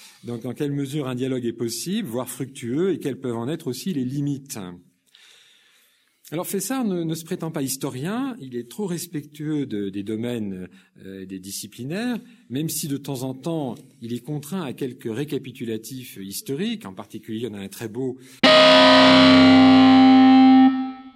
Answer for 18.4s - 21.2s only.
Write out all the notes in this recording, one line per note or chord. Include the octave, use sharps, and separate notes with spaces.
C4 D#5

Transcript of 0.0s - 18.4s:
Donc, dans quelle mesure un dialogue est possible, voire fructueux, et quelles peuvent en être aussi les limites alors Fessard ne, se prétend pas historien, il est trop respectueux des domaines euh, des disciplinaires, même si de temps en temps il est contraint à quelques récapitulatifs historiques, en particulier il y en a un très beau